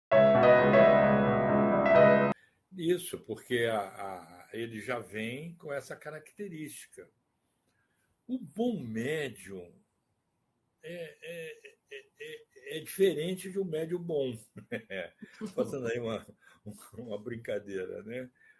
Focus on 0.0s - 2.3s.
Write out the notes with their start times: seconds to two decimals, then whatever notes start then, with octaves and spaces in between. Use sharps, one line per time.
0.11 C#2 C#5 E5
0.35 B2
0.43 B4 D#5
0.58 C#2
0.73 C#5 E5
0.80 G3
1.03 C#2
1.27 B2
1.49 C#2
1.72 G3
1.86 E5
1.94 C#2 B4 D#5